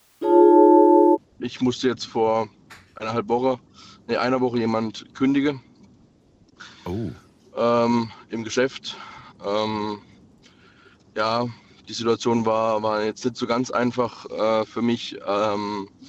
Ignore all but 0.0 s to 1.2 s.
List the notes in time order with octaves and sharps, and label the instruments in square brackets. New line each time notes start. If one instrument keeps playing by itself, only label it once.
[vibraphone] D#4 F4 G#4 C#5 A5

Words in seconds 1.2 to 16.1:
ich musste jetzt vor eineinhalb Woche, nee, einer Woche jemand kündigen. Oh. Ähm, Im Geschäft. Ähm, ja, die Situation war, war jetzt nicht so ganz einfach äh, für mich, ähm,